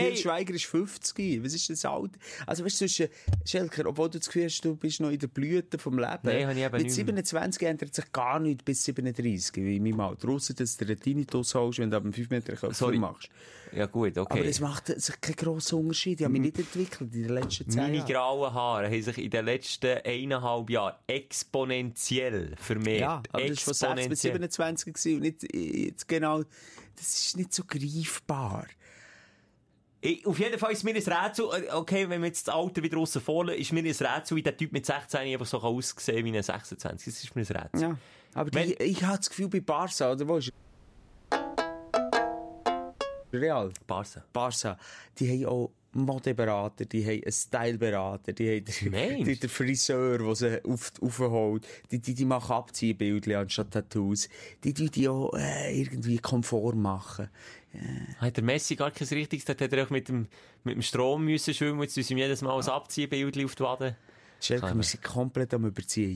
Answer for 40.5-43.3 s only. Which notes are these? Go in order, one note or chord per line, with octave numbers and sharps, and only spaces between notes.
E3 C#4 D4
E3 E4
B3 E5
E3 A#3 E4
F3 C4 F4
C#5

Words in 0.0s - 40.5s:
Til Schweiger ist 50. Was ist das Alter? Also weißt du, zwischen, Schelker, obwohl du das Gefühl hast, du bist noch in der Blüte vom Leben. Nein, ich eben Mit nicht mehr. 27 ändert sich gar nichts bis 37, wie in meinem Alter. Ausser, dass du den Tinnitus holst, wenn du ab einem 5 Meter Sorry. machst. Ja gut, okay. Aber es macht sich keinen grossen Unterschied. Ich habe mich nicht entwickelt in den letzten 10 Meine Jahren. grauen Haare haben sich in den letzten eineinhalb Jahren exponentiell vermehrt. Ja, aber das war von 6 bis 27 gewesen und nicht, äh, jetzt genau, das ist nicht so greifbar. Ich, auf jeden Fall ist mir ein Rätsel, äh, okay, wenn wir jetzt das Alter wieder aussen vorlassen, ist mir ein Rätsel, wie der Typ mit 16 einfach so aussehen wie ein 26. Das ist mir ein Rätsel. Ja. Aber Wenn- die, ich habe das Gefühl, bei Barca, oder wo ist?